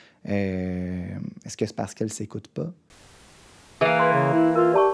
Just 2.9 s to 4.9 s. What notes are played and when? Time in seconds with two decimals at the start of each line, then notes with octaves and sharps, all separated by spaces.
3.81 E3 A#3 G#4
3.99 B4 C6
4.13 C#3
4.33 E4
4.55 F4 A#4
4.74 G4 D5 A5 C#6